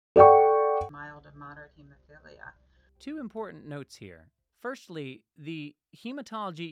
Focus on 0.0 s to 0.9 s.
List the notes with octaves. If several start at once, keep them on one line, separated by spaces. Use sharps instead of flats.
A4 D5 F#5 G5 C#6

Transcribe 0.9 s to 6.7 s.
mild and moderate hemophilia. Two important notes here. Firstly, the Hematology